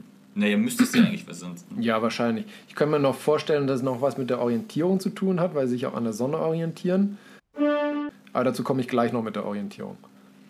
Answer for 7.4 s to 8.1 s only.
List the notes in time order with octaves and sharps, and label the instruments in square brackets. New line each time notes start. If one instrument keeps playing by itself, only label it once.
[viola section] D4